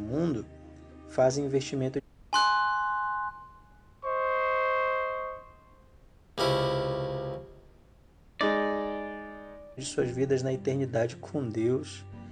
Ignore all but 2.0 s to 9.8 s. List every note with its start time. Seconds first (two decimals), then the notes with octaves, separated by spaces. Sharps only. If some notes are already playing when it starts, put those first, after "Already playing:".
2.33 G#5 C6 F#6
4.05 C5 D#5 C#6
6.38 C#2 C3 C#4 E4
8.41 G#3 D#4 D5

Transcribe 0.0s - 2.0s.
mundo, fazem investimento